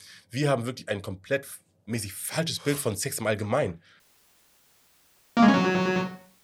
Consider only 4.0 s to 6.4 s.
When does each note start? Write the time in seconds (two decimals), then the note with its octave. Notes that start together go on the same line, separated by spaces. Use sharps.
5.37 A#3
5.43 G#3
5.48 C#4
5.54 F#3